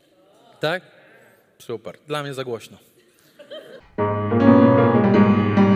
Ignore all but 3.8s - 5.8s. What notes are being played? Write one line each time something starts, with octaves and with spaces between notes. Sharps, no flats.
G#2 G#3
A#2 A#3
C#4
B2 B3
B2 B3
A#2 A#3
G#3
G3
G#2 G#3
G3